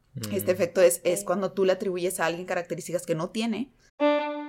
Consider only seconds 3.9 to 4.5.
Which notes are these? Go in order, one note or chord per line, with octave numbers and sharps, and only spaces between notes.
D4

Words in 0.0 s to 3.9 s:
Este efecto es, es cuando tú le atribuyes a alguien características que no tiene,